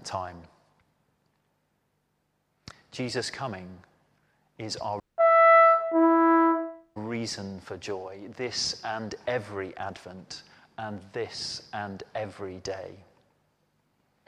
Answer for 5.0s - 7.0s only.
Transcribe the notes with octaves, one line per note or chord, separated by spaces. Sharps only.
E5
E4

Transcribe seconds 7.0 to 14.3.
reason for joy, this and every Advent, and this and every day.